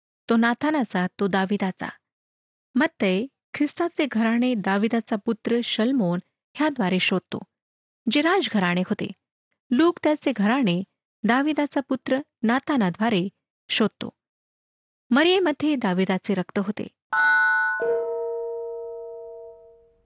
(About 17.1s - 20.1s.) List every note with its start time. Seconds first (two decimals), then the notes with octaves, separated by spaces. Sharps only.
17.13 A5 C6 E6 F#6
17.80 A#4 E5